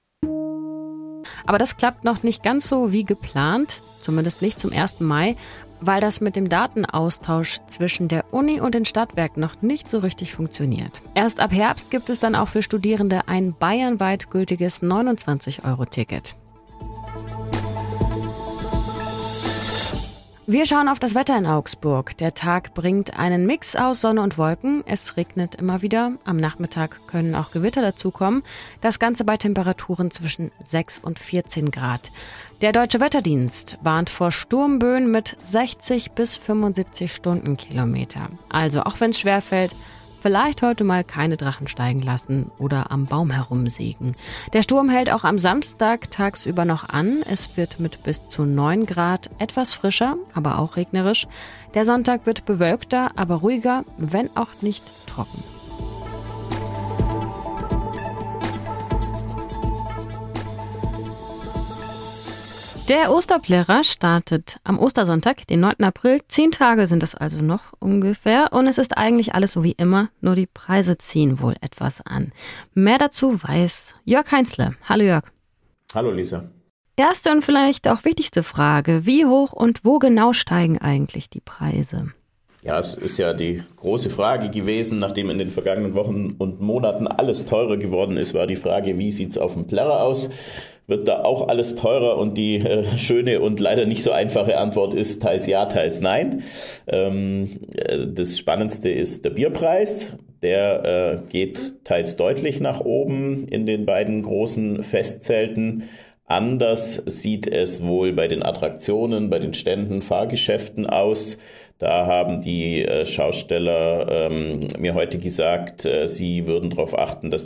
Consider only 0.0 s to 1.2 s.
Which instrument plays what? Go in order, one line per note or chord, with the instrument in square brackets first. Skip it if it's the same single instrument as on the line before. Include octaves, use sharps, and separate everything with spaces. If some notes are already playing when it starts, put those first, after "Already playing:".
[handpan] D#4